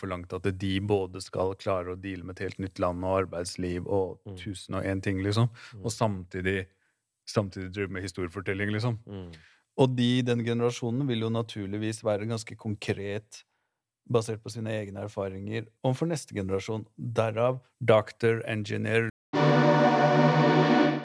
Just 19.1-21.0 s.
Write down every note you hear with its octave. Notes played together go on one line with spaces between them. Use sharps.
D3 D#3 A#3 B3 F#4 D5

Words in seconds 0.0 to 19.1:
forlangt at de både skal klare å deale med et helt nytt land og arbeidsliv og tusen og én ting, liksom, og samtidig, samtidig drive med historiefortelling, liksom. Og de i den generasjonen vil jo naturligvis være ganske konkret basert på sine egne erfaringer overfor neste generasjon. Derav doctor, engineer,